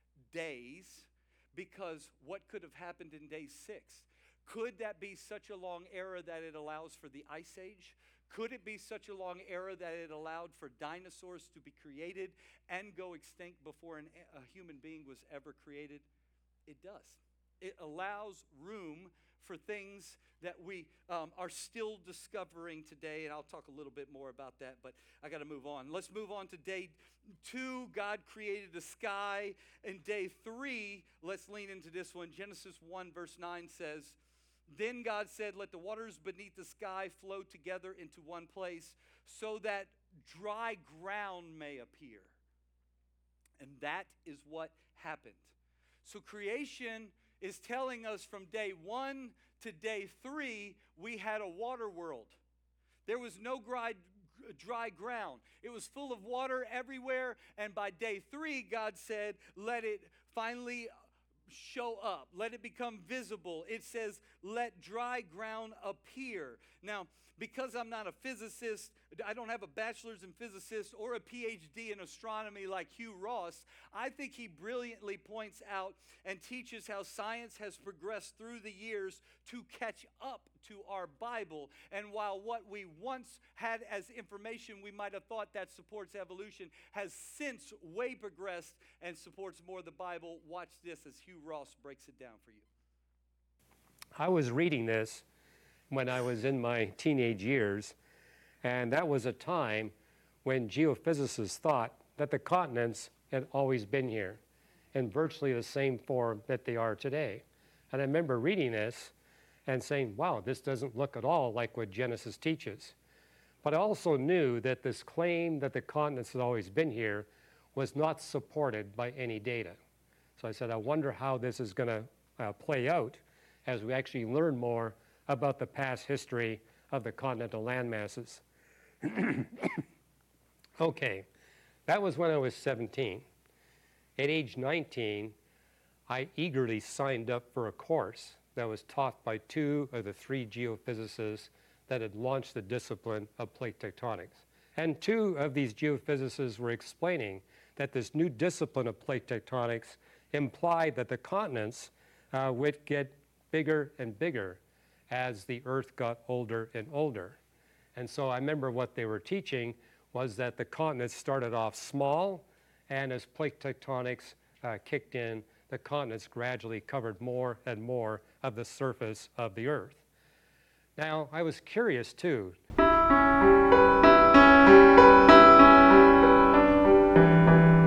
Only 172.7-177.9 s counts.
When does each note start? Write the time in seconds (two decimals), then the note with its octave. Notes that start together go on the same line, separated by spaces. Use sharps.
172.78 E4
173.10 C#4
173.41 G3
173.72 B4
174.03 E4
174.34 C#4
174.67 G3
174.98 B4
175.29 E4
175.59 C#4
175.90 G3
176.23 B4
176.54 D4
176.85 G3
177.16 E3
177.47 E3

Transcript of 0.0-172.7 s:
days because what could have happened in day six? Could that be such a long era that it allows for the ice age? Could it be such a long era that it allowed for dinosaurs to be created and go extinct before an, a human being was ever created? It does. It allows room for things that we um, are still discovering today, and I'll talk a little bit more about that, but I got to move on. Let's move on to day two. God created the sky. And day three, let's lean into this one. Genesis 1, verse 9 says, Then God said, Let the waters beneath the sky flow together into one place, so that dry ground may appear. And that is what happened. So creation is telling us from day one to day three, we had a water world. There was no dry, dry ground. It was full of water everywhere. And by day three, God said, let it finally show up, let it become visible. It says, let dry ground appear. Now, because I'm not a physicist, I don't have a bachelor's in physics or a PhD in astronomy like Hugh Ross, I think he brilliantly points out and teaches how science has progressed through the years to catch up to our Bible. And while what we once had as information we might have thought that supports evolution has since way progressed and supports more the Bible, watch this as Hugh Ross breaks it down for you. I was reading this when I was in my teenage years, and that was a time when geophysicists thought that the continents had always been here in virtually the same form that they are today. And I remember reading this and saying, wow, this doesn't look at all like what Genesis teaches. But I also knew that this claim that the continents had always been here was not supported by any data. So I said, I wonder how this is going to uh, play out as we actually learn more about the past history of the continental landmasses. okay, that was when I was 17. At age 19, I eagerly signed up for a course that was taught by two of the three geophysicists that had launched the discipline of plate tectonics. And two of these geophysicists were explaining that this new discipline of plate tectonics implied that the continents uh, would get bigger and bigger as the Earth got older and older. And so I remember what they were teaching was that the continents started off small, and as plate tectonics uh, kicked in, the continents gradually covered more and more of the surface of the Earth. Now, I was curious too.